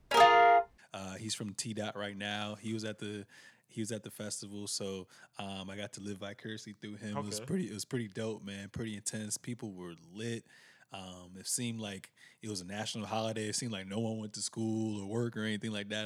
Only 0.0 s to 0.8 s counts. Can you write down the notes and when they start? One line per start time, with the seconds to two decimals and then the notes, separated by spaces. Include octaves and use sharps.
0.11 C#4
0.14 A#4
0.17 G#4
0.20 F4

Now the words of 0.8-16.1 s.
Uh, he's from T Dot right now. He was at the he was at the festival, so um, I got to live vicariously through him. It was pretty. It was pretty dope, man. Pretty intense. People were lit. Um, it seemed like it was a national holiday. It seemed like no one went to school or work or anything like that.